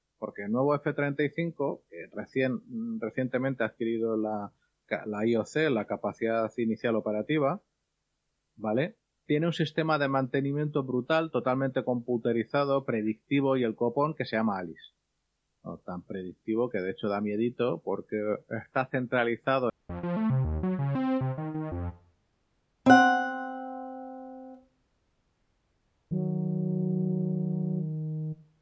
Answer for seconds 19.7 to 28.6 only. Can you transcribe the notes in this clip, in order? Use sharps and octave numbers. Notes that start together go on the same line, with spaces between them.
F2
F3
A3
C3
D#2
F#3
C#3
C4
C3
D#3
D#3
F2
C4 F#5
D#3 F#3